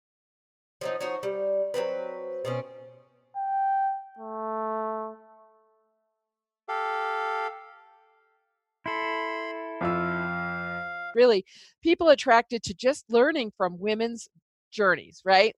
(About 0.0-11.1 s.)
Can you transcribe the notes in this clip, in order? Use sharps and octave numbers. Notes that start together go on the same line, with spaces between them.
F3 F#3 D#4
F3 D#4 F#4 C#5
G3
F#3 G#3 C4 B4
B2 C4 C#4
G5
A3
G4 A4 F5
E4 A4 B5 C6
F2 F4 F5 E6